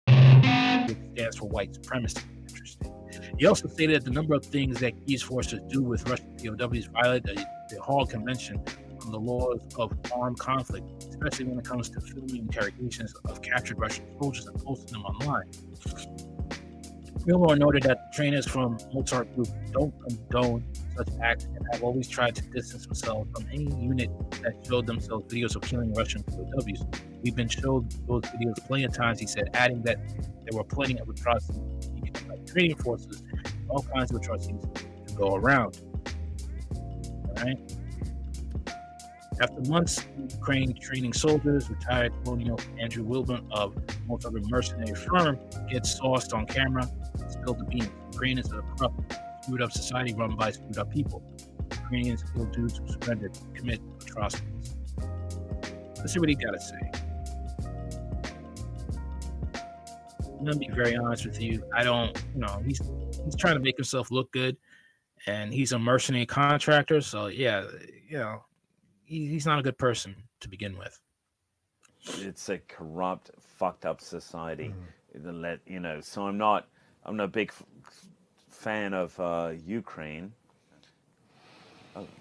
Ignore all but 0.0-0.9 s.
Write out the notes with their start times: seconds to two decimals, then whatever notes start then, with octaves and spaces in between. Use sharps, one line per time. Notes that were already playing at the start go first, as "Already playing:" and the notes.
0.08 A2 C3
0.43 C4 F#5